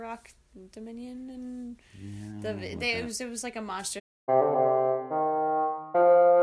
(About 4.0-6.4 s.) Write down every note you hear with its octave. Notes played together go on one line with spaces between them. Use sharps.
C3
D3
C3
D#3
F3